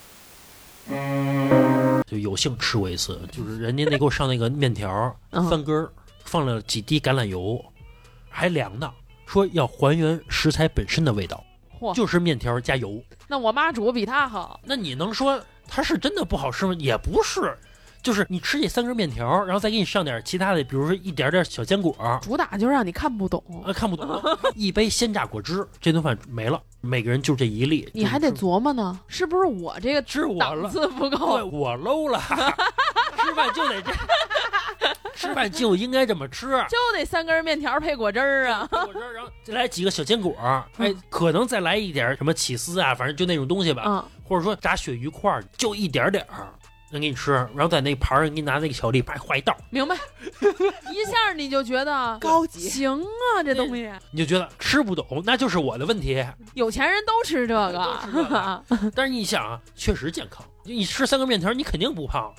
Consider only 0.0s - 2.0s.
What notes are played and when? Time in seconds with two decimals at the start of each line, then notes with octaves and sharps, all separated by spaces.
0.88 C#3
1.51 C3 D#4 C5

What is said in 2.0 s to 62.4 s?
就有幸吃过一次，就是人家那给我上那个面条嗯翻根儿，放了几滴橄榄油，还凉的，说要还原食材本身的味道，嚯，就是面条加油。那我妈煮比他好。那你能说它是真的不好吃吗？也不是，就是你吃这三根面条，然后再给你上点其他的，比如说一点点小坚果，主打就让你看不懂，呃，看不懂，一杯鲜榨果汁，这顿饭没了，每个人就这一粒，你还得琢磨呢，是不是我这个吃我档了，次不够？我 low 了，吃饭就得这，吃饭就应该这么吃。就得三根面条配果汁儿啊！果汁儿，然后再来几个小坚果，哎，可能再来一点什么起司啊，反正就那种东西吧，嗯，或者说炸鳕鱼块儿，就一点点儿。能给你吃，然后在那盘儿给你拿那个巧克力，啪画一道，明白？一下你就觉得高级，行啊，这东西你就觉得吃不懂，那就是我的问题。有钱人都吃这个吃这个。但是你想啊，确实健康。你吃三根面条，你肯定不胖。